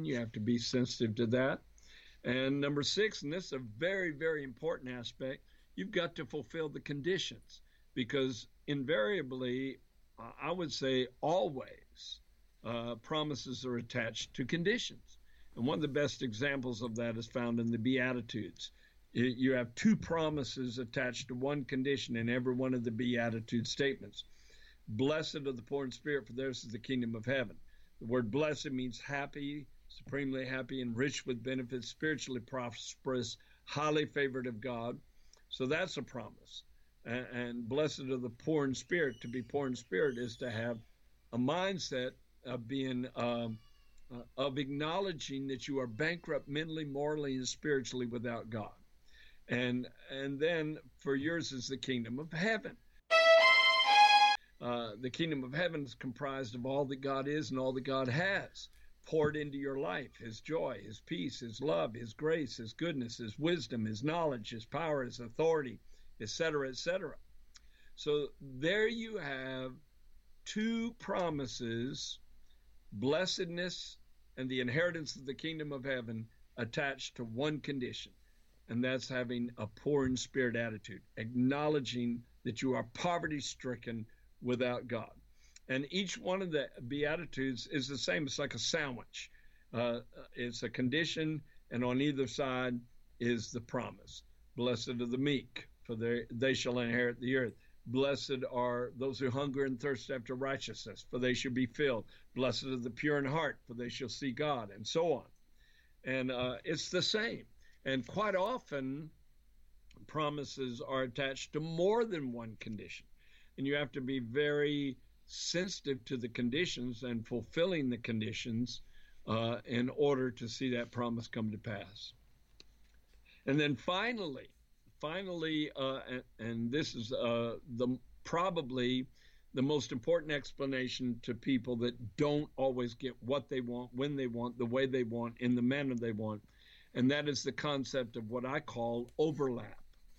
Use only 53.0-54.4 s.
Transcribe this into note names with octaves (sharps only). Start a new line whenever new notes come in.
E5
C6
G#5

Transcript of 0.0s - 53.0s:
You have to be sensitive to that. And number six, and this is a very, very important aspect, you've got to fulfill the conditions because invariably, I would say always, uh, promises are attached to conditions. And one of the best examples of that is found in the Beatitudes. You have two promises attached to one condition in every one of the Beatitude statements. Blessed are the poor in spirit, for theirs is the kingdom of heaven. The word blessed means happy, supremely happy, and rich with benefits, spiritually prosperous, highly favored of God. So that's a promise. And, blessed are the poor in spirit. To be poor in spirit is to have a mindset of being um, uh, of acknowledging that you are bankrupt mentally, morally, and spiritually without God. And and then for yours is the kingdom of heaven.